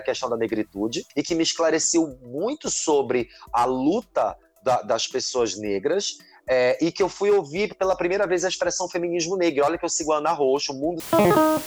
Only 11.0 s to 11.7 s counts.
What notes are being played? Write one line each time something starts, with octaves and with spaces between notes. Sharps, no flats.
E4
G#3
F3
G#4
D#4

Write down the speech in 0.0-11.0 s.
questão da negritude e que me esclareceu muito sobre a luta da, das pessoas negras é, e que eu fui ouvir pela primeira vez a expressão feminismo negro. Olha que eu sigo a Ana Roxo, o mundo